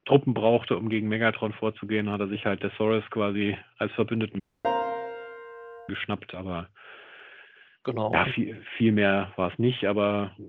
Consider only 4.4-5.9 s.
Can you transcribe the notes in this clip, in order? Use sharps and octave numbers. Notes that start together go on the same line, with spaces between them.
A#4 C5 F5 A#5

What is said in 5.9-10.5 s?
geschnappt, aber Genau. ja, viel, viel mehr war es nicht, aber